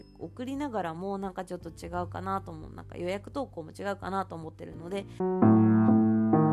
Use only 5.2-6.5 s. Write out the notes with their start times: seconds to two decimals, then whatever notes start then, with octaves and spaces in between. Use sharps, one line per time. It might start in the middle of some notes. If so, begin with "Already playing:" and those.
Already playing: F#3
5.42 A2
5.88 A2
6.33 D#3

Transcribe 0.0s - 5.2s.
送りながらもなんかちょっと違うかなと思う。なんか予約投稿も違うかなと思ってるので、